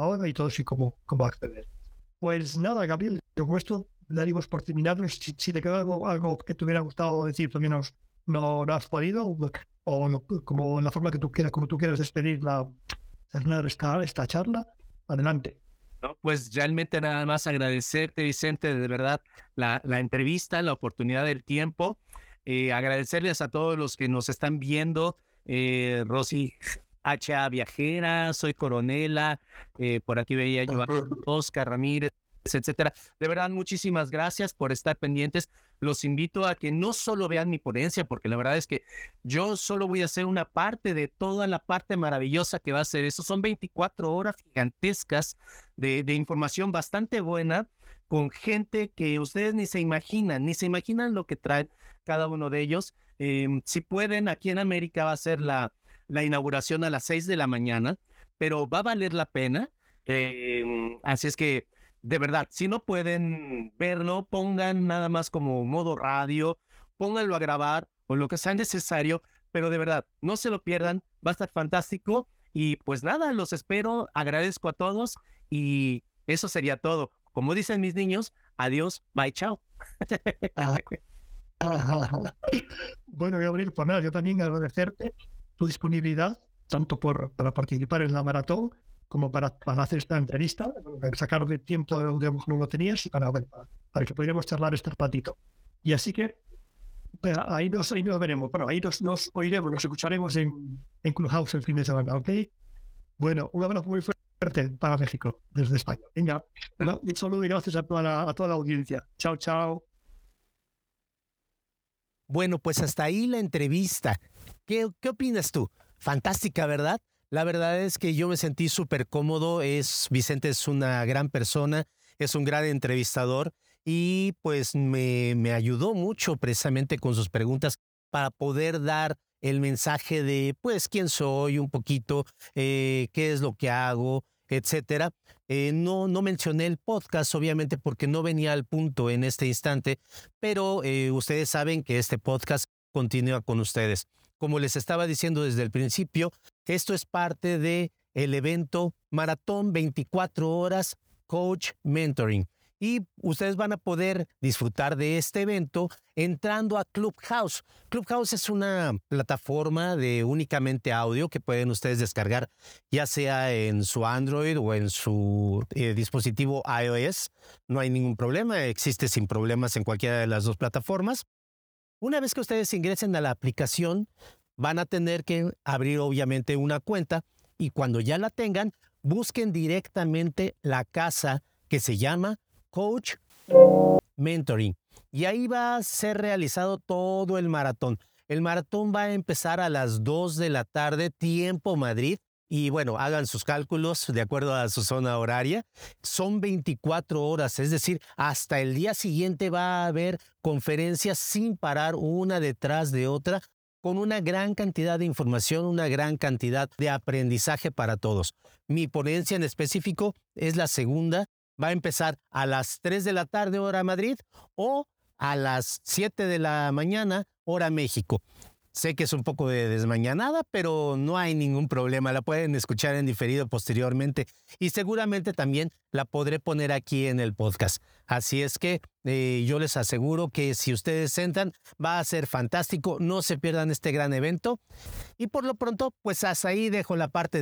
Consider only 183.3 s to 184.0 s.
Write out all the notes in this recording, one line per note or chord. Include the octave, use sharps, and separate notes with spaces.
F#2 D#3 F#3 C5